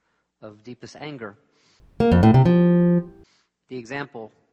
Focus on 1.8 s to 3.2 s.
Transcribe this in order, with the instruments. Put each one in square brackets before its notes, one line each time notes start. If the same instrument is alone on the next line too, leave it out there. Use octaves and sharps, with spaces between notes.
[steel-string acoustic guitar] A#3
F2
A2
C3
F3